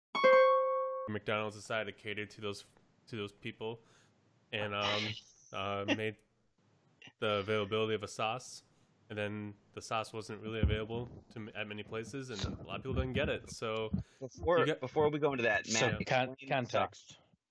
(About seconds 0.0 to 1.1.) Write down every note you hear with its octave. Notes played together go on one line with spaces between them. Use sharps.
C#6
C5
C#6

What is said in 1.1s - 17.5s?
McDonald's decided to cater to those to those people, and um, uh, made the availability of a sauce, and then the sauce wasn't really available to at many places, and a lot of people didn't get it. So Before got- before we go into that, So Matt, con- context.